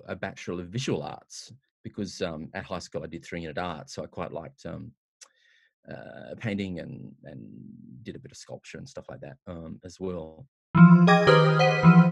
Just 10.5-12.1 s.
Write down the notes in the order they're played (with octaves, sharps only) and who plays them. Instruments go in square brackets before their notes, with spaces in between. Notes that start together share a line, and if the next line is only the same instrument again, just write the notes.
[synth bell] E3 F3
G#4 D#5 G5 D6 G#6 A#6
D#3 G4 B4 C5 D#6 F6
C5 F#5 B6 D#7
E3 F3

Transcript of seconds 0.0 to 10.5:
a bachelor of visual arts because um, at high school I did three unit art, so I quite liked um, uh, painting and and did a bit of sculpture and stuff like that um, as well.